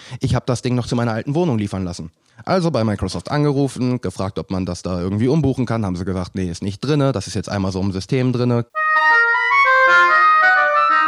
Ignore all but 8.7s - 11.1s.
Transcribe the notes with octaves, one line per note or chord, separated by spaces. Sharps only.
D#5
A#5
A#4
B5
C#6
C5
F4
D#5
F#5
D5
E6
D#4